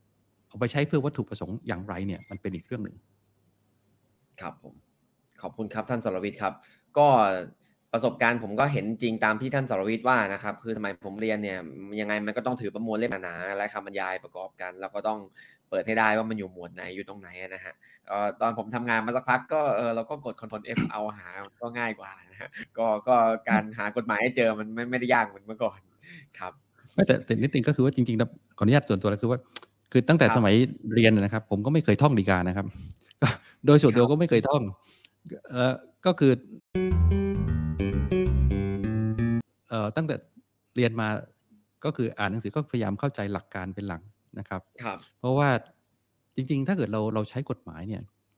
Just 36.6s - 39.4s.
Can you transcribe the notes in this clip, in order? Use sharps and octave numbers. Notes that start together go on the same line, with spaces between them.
F#3
E2
G3
G#1
D#2
G2
C#2
F#3
C2
G2
A2
A#2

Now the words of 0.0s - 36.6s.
เอาไปใช้เพื่อวัตถุประสงค์อย่างไรเนี่ย มันเป็นอีกเรื่องหนึ่งครับผมขอบคุณครับท่านสรวิทย์ครับก็ประสบการณ์ผมก็เห็นจริงตามที่ท่านสรวิทย์ว่านะครับ คือสมัยผมเรียนเนี่ยยังไงมันก็ต้องถือประมวลเล่มหนาและคำบรรยายประกอบกัน แล้วก็ต้องเปิดให้ได้ว่ามันอยู่หมวดไหนอยู่ตรงไหนนะฮะ ตอนผมทำงานมาสักพักก็เออเราก็กด Ctrl F เอาหา ก็ง่ายกว่านะฮะก็ก็การหากฎหมายให้เจอมันไม่ไม่ได้ยากเหมือนเมื่อก่อนครับแต่แต่นิดนึงก็คือว่าจริงๆนะขออนุญาตส่วนตัวแล้วคือว่าคือตั้งแต่สมัยเรียนนะครับ ผมก็ไม่เคยท่องดีกานะครับโดยส่วนตัวก็ไม่เคยท่องแล้วก็คือ